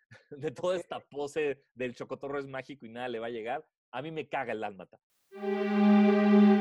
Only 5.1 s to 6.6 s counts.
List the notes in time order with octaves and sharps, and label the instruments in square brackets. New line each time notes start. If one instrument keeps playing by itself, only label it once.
[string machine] G#3 G4